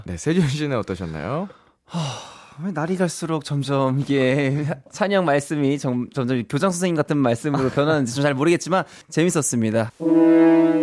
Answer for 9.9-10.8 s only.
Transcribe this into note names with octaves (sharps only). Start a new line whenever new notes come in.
E3 D#4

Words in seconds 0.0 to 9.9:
네, 세준 씨는 어떠셨나요? 왜 날이 갈수록 점점 이게 찬양 말씀이 점, 점점 교장 선생님 같은 말씀으로 변하는지 좀 잘 모르겠지만 재밌었습니다.